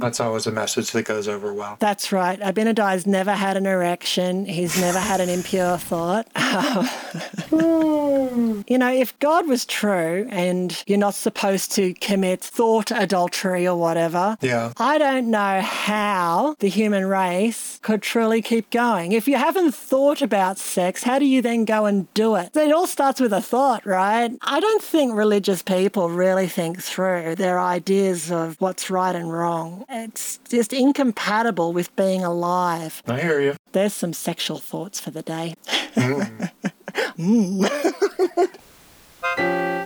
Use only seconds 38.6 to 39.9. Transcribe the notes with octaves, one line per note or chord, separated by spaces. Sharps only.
C5 F5 D#6
F3 C#4 G4 B6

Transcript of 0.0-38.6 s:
that's always a message that goes over well. That's right. Abinadi's never had an erection. He's never had an impure thought. Hmm. you know, if God was true and you're not supposed to commit thought adultery or whatever, Yeah. I don't know how the human race could truly keep going. If you haven't thought about sex, how do you then go and do it? It all starts with a thought, right? I don't think religious people really think through their ideas of what's right and wrong. It's just incompatible with being alive. I hear you. There's some sexual thoughts for the day. Mm. Mm.